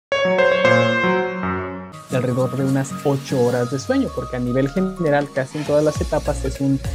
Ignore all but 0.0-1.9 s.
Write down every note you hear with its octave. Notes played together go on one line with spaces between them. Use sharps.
C#5
F#3
C5
C#5
A#2 C5
F#3
F#2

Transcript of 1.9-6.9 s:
de alrededor de unas 8 horas de sueño, porque a nivel general, casi en todas las etapas es un,